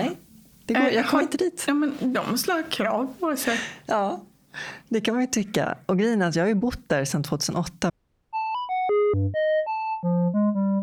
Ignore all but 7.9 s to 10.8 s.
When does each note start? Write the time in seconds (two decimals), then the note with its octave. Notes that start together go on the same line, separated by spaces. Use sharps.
8.33 A5
8.55 B5
8.69 F#5
8.89 G#4
9.14 G2
9.34 D#5
9.66 A5
10.03 F3
10.34 G#3
10.55 G3